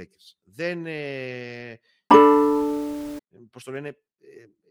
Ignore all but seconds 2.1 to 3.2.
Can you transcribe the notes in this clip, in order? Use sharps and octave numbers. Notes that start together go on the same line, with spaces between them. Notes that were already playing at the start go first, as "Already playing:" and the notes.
D4 A4 B5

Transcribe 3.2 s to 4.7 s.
Πώς το λένε, ε,